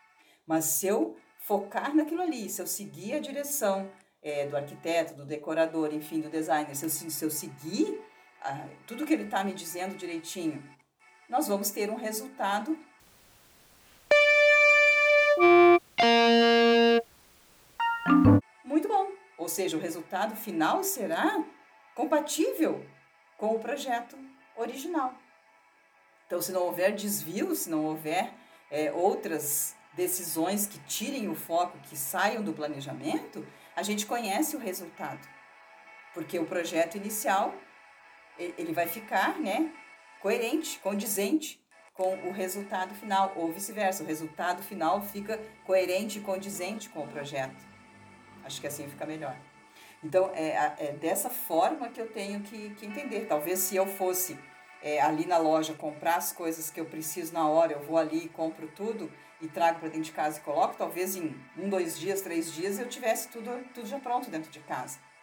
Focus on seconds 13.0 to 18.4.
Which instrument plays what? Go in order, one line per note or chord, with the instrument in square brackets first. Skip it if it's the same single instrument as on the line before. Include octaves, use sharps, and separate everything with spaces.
[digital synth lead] D5 [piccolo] D7
[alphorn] F4 [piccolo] D6
[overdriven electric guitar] A#4 F5
[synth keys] A#5 F6
[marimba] F3 C4 D4
[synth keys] G#2 B3 D4 [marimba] C#4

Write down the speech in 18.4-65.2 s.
muito bom. Ou seja, o resultado final será compatível com o projeto original. Então, se não houver desvio, se não houver é, outras decisões que tirem o foco, que saiam do planejamento, a gente conhece o resultado. Porque o projeto inicial, ele vai ficar né, coerente, condizente com o resultado final, ou vice-versa, o resultado final fica coerente e condizente com o projeto. Acho que assim fica melhor. Então, é, é dessa forma que eu tenho que, que entender. Talvez se eu fosse é, ali na loja comprar as coisas que eu preciso na hora, eu vou ali compro tudo e trago para dentro de casa e coloco, talvez em um, dois dias, três dias eu tivesse tudo, tudo já pronto dentro de casa.